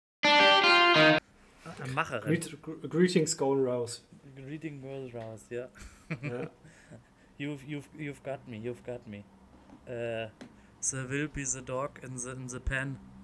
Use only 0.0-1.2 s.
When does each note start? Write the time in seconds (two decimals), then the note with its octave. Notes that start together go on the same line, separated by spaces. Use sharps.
0.25 D4
0.40 G4
0.64 F4
0.96 D#3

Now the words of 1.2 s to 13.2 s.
Eine Macherin. Greet, gr- greetings going raus. Greeting Girls raus, ja. Ja. You've, you've, you've got me, you've got me. Äh, there will be the dog in the, in the pen.